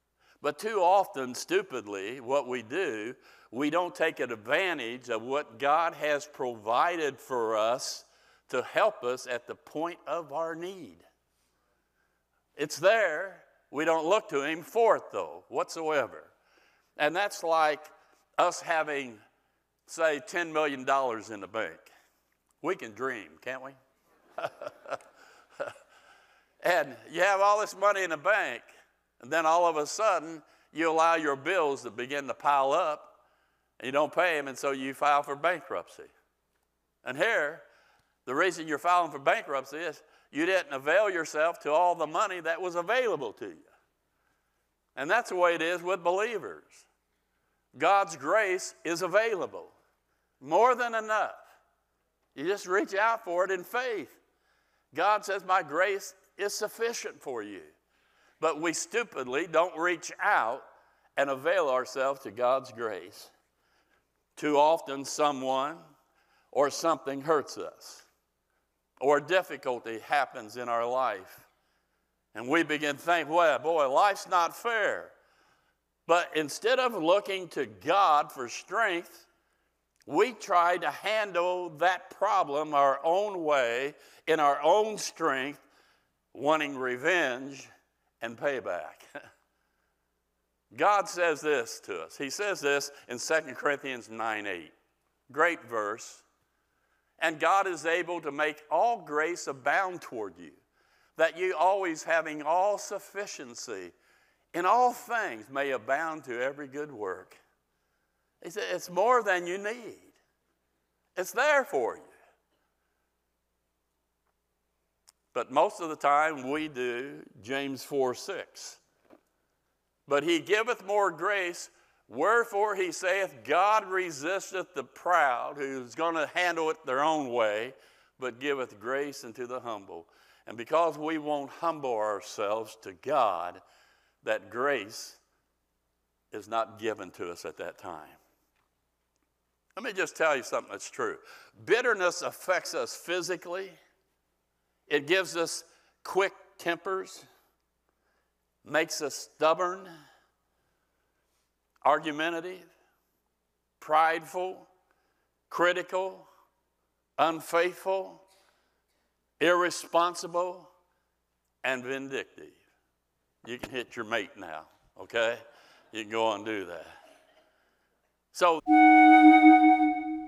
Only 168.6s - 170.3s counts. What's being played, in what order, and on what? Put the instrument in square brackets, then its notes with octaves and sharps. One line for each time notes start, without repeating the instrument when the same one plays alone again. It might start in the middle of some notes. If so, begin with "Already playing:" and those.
[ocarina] D#4 [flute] F#5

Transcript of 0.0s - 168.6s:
But too often, stupidly, what we do, we don't take advantage of what God has provided for us to help us at the point of our need. It's there. We don't look to Him for it, though, whatsoever. And that's like us having, say, $10 million in the bank. We can dream, can't we? and you have all this money in the bank, and then all of a sudden, you allow your bills to begin to pile up, and you don't pay them, and so you file for bankruptcy. And here, the reason you're filing for bankruptcy is you didn't avail yourself to all the money that was available to you. And that's the way it is with believers. God's grace is available, more than enough. You just reach out for it in faith. God says, My grace is sufficient for you. But we stupidly don't reach out and avail ourselves to God's grace. Too often, someone or something hurts us, or difficulty happens in our life. And we begin to think, well, boy, life's not fair. But instead of looking to God for strength, we try to handle that problem our own way, in our own strength, wanting revenge and payback. God says this to us. He says this in 2 Corinthians 9 8. Great verse. And God is able to make all grace abound toward you, that you always having all sufficiency in all things may abound to every good work. He said, It's more than you need, it's there for you. But most of the time we do James 4 6. But he giveth more grace, wherefore he saith, God resisteth the proud, who's going to handle it their own way, but giveth grace unto the humble. And because we won't humble ourselves to God, that grace is not given to us at that time. Let me just tell you something that's true. Bitterness affects us physically it gives us quick tempers, makes us stubborn, argumentative, prideful, critical, unfaithful, irresponsible, and vindictive. You can hit your mate now, okay? You can go and do that. So